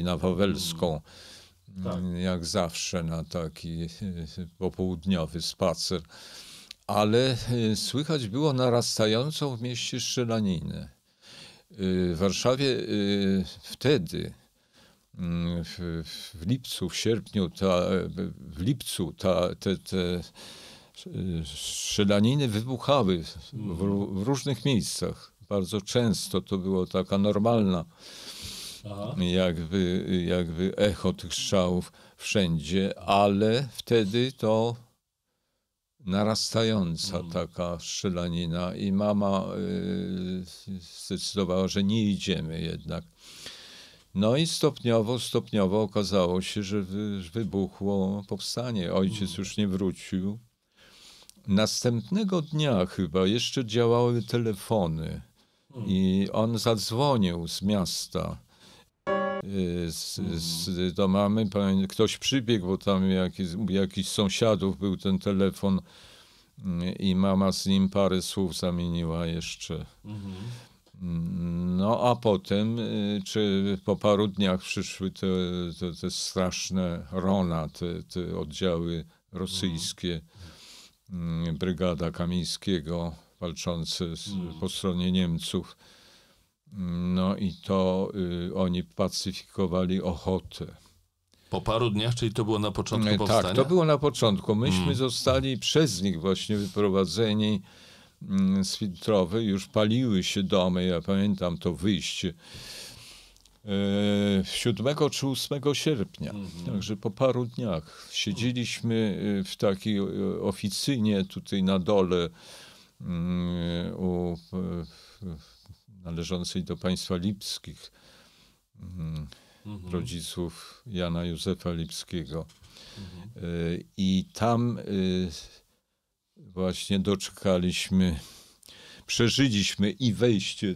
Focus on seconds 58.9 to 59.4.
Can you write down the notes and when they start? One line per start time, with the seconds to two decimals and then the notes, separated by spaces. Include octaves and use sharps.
59.07 G3 C#5